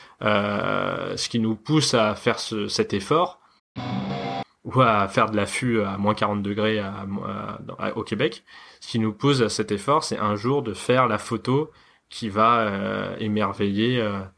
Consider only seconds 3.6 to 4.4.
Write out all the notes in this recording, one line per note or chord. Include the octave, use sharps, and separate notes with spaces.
B2 B3 C#4 B4 F#5
C#3 G3
F#4 A#4 C#5 F5
C4 B4 C#5 F5 G5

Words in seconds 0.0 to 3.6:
ce qui nous pousse à faire ce, cet effort